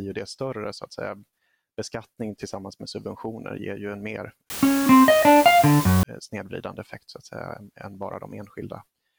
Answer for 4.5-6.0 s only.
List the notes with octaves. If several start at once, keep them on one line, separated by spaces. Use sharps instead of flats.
C#4
C4
D#5
D4
F5
D3
F#2